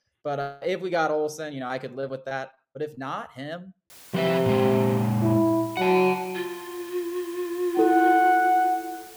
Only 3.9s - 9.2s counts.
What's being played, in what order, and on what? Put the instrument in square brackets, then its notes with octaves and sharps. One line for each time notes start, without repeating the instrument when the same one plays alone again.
[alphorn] C3 [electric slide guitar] F3 B4 E5
[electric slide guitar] A#2 G#3
[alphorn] E4
[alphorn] F#3 [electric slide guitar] F#5 A5
[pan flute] F4
[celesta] E4 A4 [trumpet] F#5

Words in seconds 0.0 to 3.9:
But uh, if we got Olson, you know, I could live with that. But if not him,